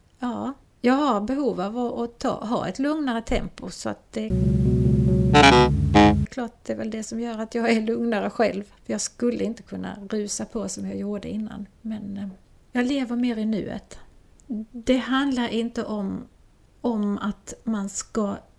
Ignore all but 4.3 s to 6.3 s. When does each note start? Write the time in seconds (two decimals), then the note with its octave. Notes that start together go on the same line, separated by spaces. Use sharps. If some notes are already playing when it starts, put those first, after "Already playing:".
Already playing: C#2 B2 F#3
4.42 C#2
4.65 B2
4.85 C#2
5.08 F#3
5.30 C#2 D3
5.42 C#3
5.51 B2 D3
5.74 F#2
5.95 G#2 G#3